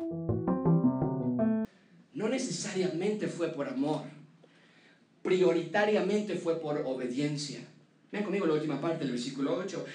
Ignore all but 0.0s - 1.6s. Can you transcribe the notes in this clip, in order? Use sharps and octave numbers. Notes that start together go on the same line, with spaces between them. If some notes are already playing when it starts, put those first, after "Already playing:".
Already playing: E4
E3
A2 F#4
F#3 C4
E3 G3
C3
D3 F#3
B2
A3